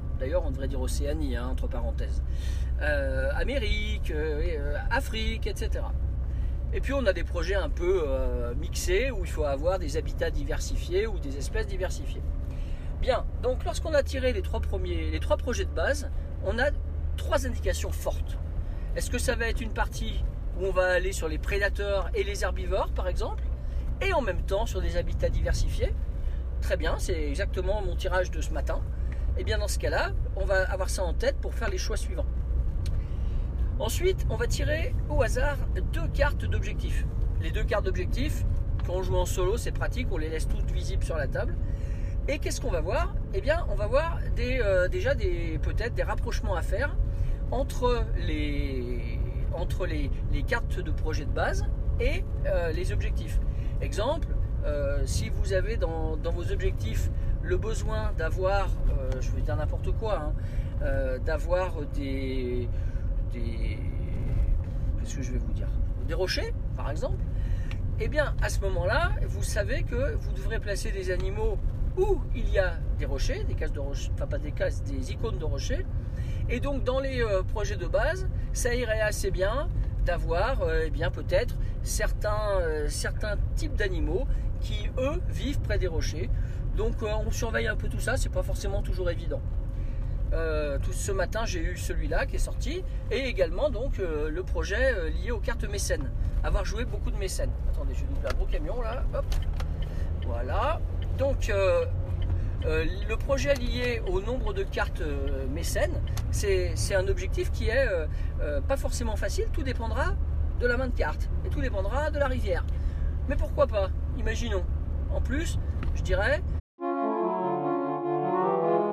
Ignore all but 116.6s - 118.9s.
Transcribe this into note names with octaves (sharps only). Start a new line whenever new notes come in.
C#4 F4
F4
A3
E4
F4
F#3 E4
D3 F4
C#4 F4
D3 F4
D3 F4
F#3 F4
F#4
E3 G4
G#3 F4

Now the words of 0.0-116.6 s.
d'ailleurs on devrait dire Océanie, hein, entre parenthèses. Euh, Amérique, Afrique, etc. Et puis on a des projets un peu mixés où il faut avoir des habitats diversifiés ou des espèces diversifiées. Bien, donc lorsqu'on a tiré les trois premiers, les trois projets de base, on a trois indications fortes. Est-ce que ça va être une partie où on va aller sur les prédateurs et les herbivores, par exemple, et en même temps sur des habitats diversifiés? Très bien, c'est exactement mon tirage de ce matin. Et bien dans ce cas-là, on va avoir ça en tête pour faire les choix suivants. Ensuite, on va tirer au hasard deux cartes d'objectifs. Les deux cartes d'objectifs, quand on joue en solo, c'est pratique, on les laisse toutes visibles sur la table. Et qu'est-ce qu'on va voir? Eh bien, on va voir des, euh, déjà des, peut-être des rapprochements à faire entre les, entre les, les cartes de projet de base et euh, les objectifs. Exemple, euh, si vous avez dans, dans, vos objectifs le besoin d'avoir, euh, je vais dire n'importe quoi, hein, d'avoir des, des qu'est-ce que je vais vous dire Des rochers, par exemple. Eh bien, à ce moment-là, vous savez que vous devrez placer des animaux où il y a des rochers, des cases de rochers, enfin pas des cases, des icônes de rochers. Et donc, dans les euh, projets de base, ça irait assez bien d'avoir, euh, eh peut-être certains, euh, certains types d'animaux qui, eux, vivent près des rochers. Donc, on surveille un peu tout ça. C'est pas forcément toujours évident. Tout ce matin, j'ai eu celui-là qui est sorti, et également donc le projet lié aux cartes mécènes. Avoir joué beaucoup de mécènes. Attendez, je double un gros camion là. Hop. Voilà. Donc euh, euh, le projet lié au nombre de cartes euh, mécènes, c'est un objectif qui est pas forcément facile. Tout dépendra de la main de cartes et tout dépendra de la rivière. Mais pourquoi pas? Imaginons. En plus, je dirais,